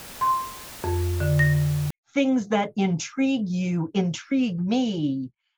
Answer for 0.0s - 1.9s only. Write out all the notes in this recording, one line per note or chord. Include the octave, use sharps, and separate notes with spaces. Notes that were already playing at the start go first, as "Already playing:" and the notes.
C6
F2
D3
A#6